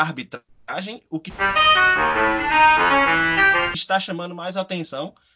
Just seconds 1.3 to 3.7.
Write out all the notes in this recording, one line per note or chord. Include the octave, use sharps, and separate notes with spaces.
G3
D#5
F#4
D#2
A2
D4
D#4
F2
C#4
E3
G4
F3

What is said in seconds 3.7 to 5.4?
está chamando mais atenção